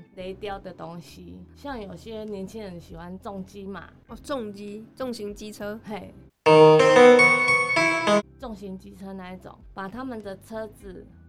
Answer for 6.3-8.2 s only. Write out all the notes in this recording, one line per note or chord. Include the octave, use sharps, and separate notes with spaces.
D#3
C4
B3
C#6
C#6
E4
G#3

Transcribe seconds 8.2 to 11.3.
重型机车那一种，把他们的车子